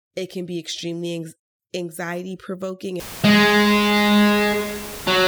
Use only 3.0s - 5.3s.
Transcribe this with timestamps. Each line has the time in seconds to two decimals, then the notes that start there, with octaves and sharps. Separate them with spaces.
3.24 G#3
5.07 F#3